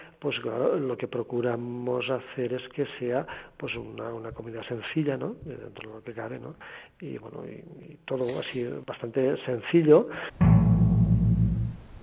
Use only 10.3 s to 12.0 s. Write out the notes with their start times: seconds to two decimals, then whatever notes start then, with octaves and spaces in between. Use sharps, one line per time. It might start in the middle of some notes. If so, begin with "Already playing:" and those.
10.41 A#1 A2 E3 F#3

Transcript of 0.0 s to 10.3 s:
pues claro, lo que procuramos hacer es que sea pues una, una comida sencilla, ¿no? Dentro de lo que cabe, ¿no? Y bueno, y, todo así bastante sencillo,